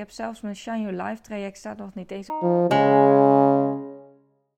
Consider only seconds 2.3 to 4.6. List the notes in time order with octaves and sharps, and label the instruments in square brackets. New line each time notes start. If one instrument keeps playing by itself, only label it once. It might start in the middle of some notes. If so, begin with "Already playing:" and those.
Already playing: [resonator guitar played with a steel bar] D#4
[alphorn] F3
[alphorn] C#3 [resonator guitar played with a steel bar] G#3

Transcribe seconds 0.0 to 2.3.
heb zelfs mijn Shine Your Life traject staat nog niet eens